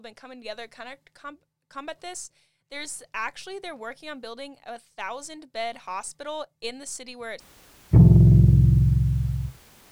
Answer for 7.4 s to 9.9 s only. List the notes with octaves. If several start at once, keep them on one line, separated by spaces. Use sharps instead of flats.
C2 A2 D#3 F3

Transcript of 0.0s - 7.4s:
have been coming together kind of com- combat this. There's actually they're working on building a thousand bed hospital in the city where it